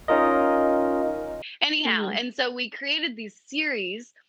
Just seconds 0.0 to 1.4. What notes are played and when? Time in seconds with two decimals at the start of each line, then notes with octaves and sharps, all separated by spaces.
0.08 C#4 D#4 F4 A#4 D#5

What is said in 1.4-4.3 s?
Anyhow mm-hmm. and so we created these series